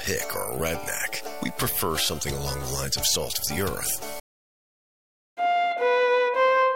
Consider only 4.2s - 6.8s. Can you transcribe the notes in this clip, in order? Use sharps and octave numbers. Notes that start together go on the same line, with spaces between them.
F5
B4
C5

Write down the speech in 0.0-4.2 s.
hick or a redneck. We prefer something along the lines of salt of the earth.